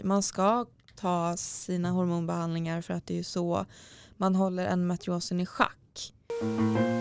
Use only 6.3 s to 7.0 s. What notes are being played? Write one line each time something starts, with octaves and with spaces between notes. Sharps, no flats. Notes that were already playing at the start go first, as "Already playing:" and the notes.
Already playing: A#4
A2
A2
A#2 C5